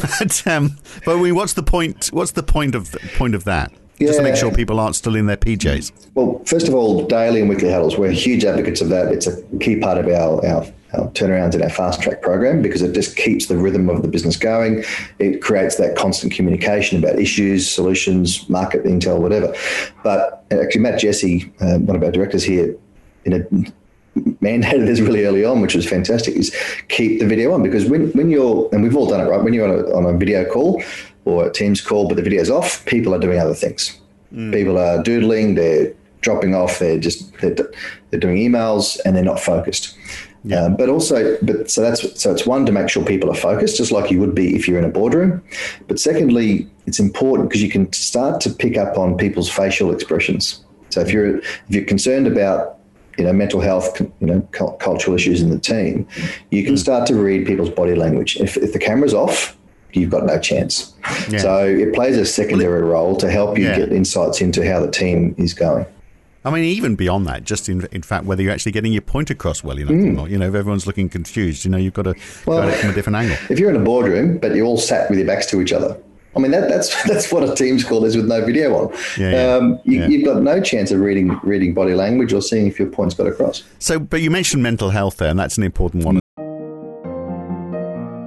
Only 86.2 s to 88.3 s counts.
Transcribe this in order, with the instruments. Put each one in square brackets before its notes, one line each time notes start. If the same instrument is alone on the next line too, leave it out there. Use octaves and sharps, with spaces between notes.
[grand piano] D#3 D#5
A#3
A#3
F2 C5
F3
F3
A#3 D#5
A#2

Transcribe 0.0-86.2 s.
but, um, but I mean, what's the point? What's the point of the, point of that? Yeah. Just to make sure people aren't still in their PJs. Well, first of all, daily and weekly huddles. We're huge advocates of that. It's a key part of our our turnarounds in our fast track program because it just keeps the rhythm of the business going. It creates that constant communication about issues, solutions, market intel, whatever. But actually, Matt Jesse, uh, one of our directors here, in a mandated this really early on, which was fantastic, is keep the video on because when, when you're, and we've all done it, right? When you're on a, on a video call or a Teams call, but the video's off, people are doing other things. Mm. People are doodling, they're dropping off, they're just, they're, they're doing emails and they're not focused. Yeah. Um, but also, but so that's so it's one to make sure people are focused, just like you would be if you're in a boardroom. But secondly, it's important because you can start to pick up on people's facial expressions. So if you're if you're concerned about you know mental health, you know cultural issues in the team, you can mm. start to read people's body language. If, if the camera's off, you've got no chance. Yeah. So it plays a secondary role to help you yeah. get insights into how the team is going. I mean, even beyond that, just in, in fact, whether you're actually getting your point across well enough mm. or not. You know, if everyone's looking confused, you know, you've got to well, go at it from a different angle. If you're in a boardroom, but you're all sat with your backs to each other, I mean, that, that's that's what a Teams call is with no video on. Yeah, yeah, um, you, have got no chance of reading reading body language or seeing if your points got across. So, but you mentioned mental health there, and that's an important one mm.